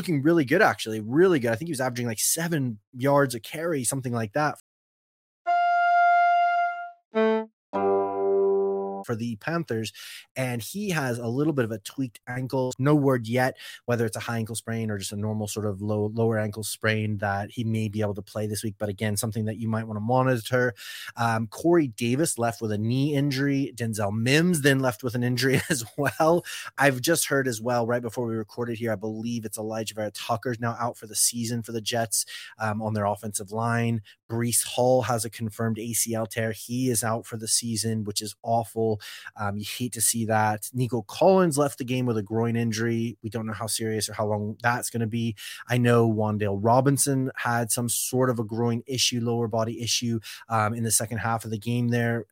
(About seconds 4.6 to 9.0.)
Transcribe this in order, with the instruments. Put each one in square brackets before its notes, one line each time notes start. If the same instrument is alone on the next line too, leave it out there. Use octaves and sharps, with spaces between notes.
[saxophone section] F5
A3
[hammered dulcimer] G2 G3 F5